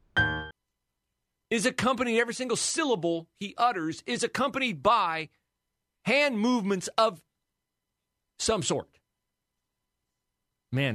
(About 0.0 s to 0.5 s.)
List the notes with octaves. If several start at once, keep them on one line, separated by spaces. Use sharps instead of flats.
D#2 G6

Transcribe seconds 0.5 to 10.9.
is accompanied, every single syllable he utters is accompanied by hand movements of some sort. Man,